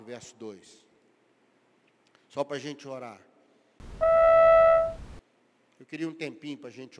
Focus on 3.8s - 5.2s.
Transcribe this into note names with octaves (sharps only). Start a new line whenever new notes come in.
E5